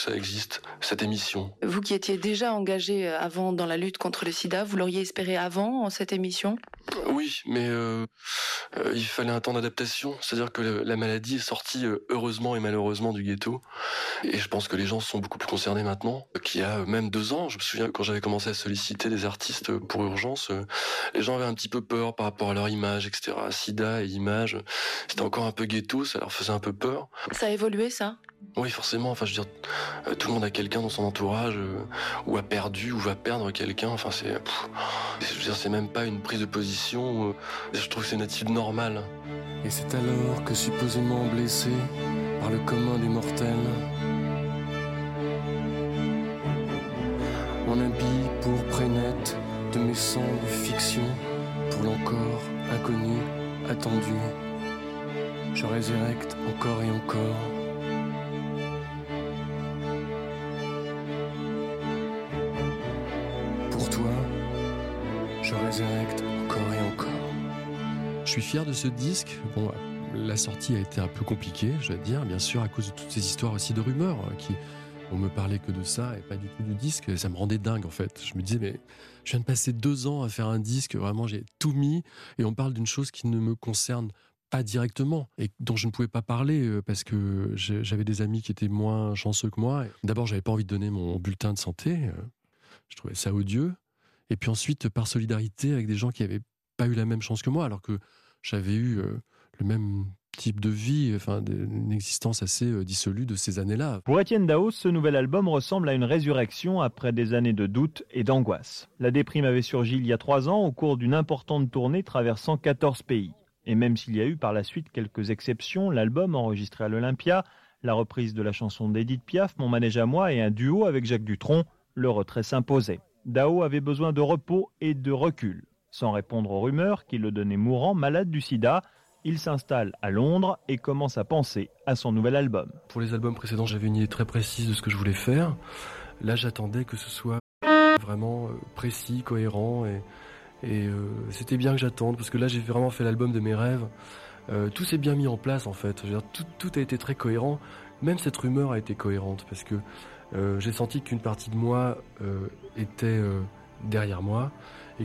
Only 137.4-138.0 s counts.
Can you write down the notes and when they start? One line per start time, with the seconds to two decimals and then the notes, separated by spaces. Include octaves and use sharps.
137.65 D#4